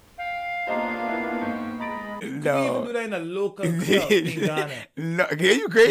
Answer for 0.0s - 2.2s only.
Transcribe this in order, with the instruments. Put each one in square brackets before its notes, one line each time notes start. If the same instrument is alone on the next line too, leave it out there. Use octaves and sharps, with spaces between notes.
[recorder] F5 [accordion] G5
[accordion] G#2 D4 F4 [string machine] A#3 B3 [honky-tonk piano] C5 D#5 A#5
[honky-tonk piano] E4
[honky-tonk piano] G#2 [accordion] C5 G5 C#6
[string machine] G#3 [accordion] D#5 B5 [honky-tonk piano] A#5 A6 D7